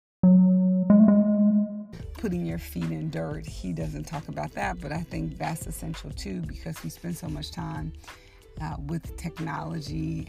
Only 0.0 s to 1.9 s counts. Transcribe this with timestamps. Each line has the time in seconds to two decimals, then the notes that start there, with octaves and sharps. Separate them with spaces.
0.23 F#3
0.90 G#3
0.99 A3
1.08 G#3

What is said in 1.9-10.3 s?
Putting your feet in dirt, he doesn't talk about that, but I think that's essential too because we spend so much time. Uh, with technology